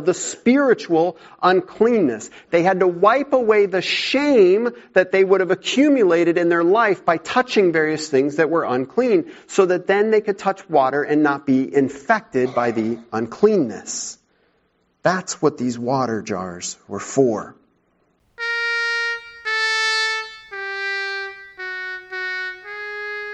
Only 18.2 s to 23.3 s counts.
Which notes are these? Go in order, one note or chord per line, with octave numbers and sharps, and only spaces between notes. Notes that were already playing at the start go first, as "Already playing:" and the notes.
A#4
A4
G4
F#4
F#4
G#4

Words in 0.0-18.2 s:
the spiritual uncleanness. They had to wipe away the shame that they would have accumulated in their life by touching various things that were unclean, so that then they could touch water and not be infected by the uncleanness. That's what these water jars were for.